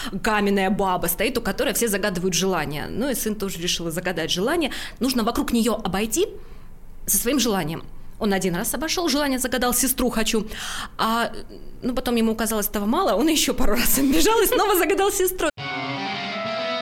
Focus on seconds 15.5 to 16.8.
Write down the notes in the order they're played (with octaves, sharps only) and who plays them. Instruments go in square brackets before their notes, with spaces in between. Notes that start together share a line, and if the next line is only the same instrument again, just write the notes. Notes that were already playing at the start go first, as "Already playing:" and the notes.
[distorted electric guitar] C#3 [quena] F#5
[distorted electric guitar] C3
[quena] F5
[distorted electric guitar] C#3
[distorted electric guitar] G3 [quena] G5
[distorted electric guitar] G#3
[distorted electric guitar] G3 [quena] F5
[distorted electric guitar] G#3
[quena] E5
[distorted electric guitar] A#3
B3